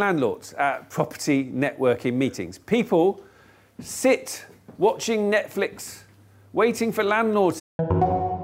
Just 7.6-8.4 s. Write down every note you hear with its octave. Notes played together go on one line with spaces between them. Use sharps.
E3
F#2
F#3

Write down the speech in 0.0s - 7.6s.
landlords at property networking meetings. People sit watching Netflix, waiting for landlords